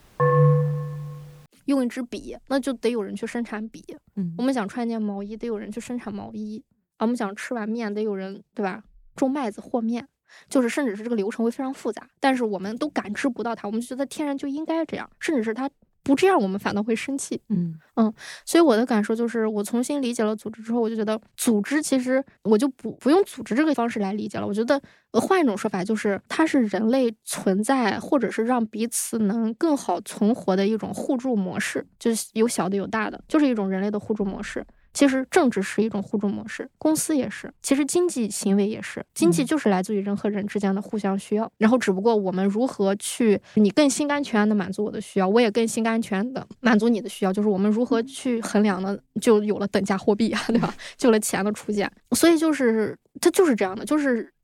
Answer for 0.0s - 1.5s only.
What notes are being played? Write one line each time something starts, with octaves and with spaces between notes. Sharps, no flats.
D3